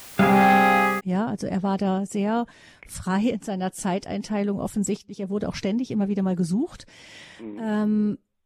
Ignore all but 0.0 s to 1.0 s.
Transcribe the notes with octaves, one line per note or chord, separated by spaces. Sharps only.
G3 C4 G4 G#4 F5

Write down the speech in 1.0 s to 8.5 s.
Ja, also er war da sehr frei in seiner Zeiteinteilung offensichtlich. Er wurde auch ständig immer wieder mal gesucht. Mhm. Ähm,